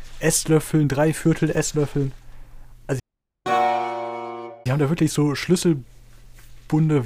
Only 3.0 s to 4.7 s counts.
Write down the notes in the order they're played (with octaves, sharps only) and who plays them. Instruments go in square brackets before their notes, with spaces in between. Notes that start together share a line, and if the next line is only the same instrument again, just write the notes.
[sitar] A#2 F#4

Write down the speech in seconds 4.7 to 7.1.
die haben da wirklich so Schlüsselbunde